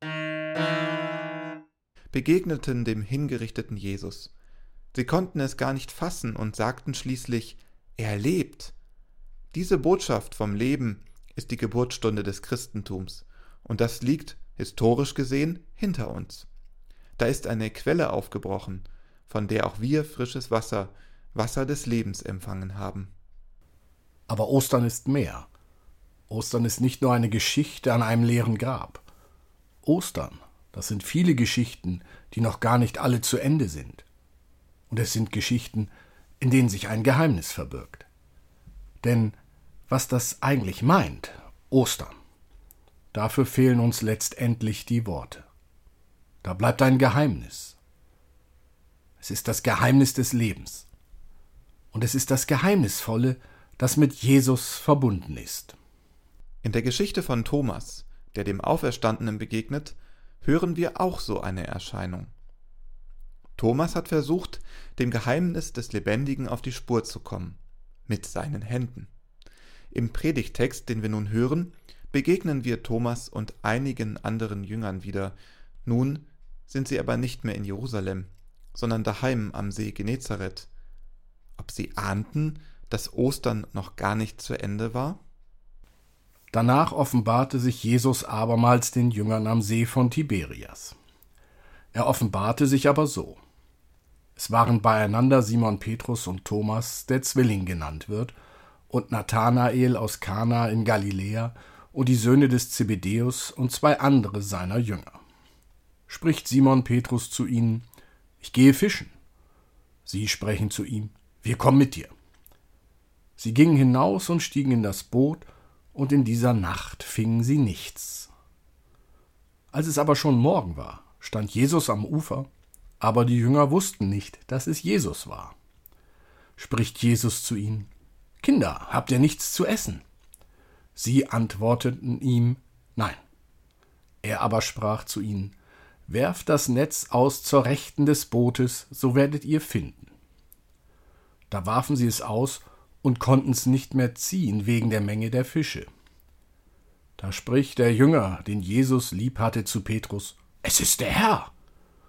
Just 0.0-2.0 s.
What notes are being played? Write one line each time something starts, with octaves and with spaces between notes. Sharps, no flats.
D#3
D#3 E3